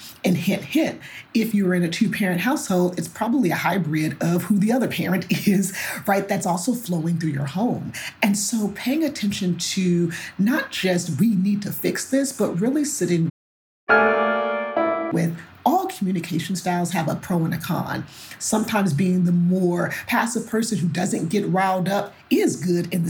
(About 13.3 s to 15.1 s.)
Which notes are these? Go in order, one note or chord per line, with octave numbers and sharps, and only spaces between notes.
A3 A#3 F#4 D5 G#5 F6
E4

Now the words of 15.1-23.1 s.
with all communication styles have a pro and a con. Sometimes being the more passive person who doesn't get riled up is good in the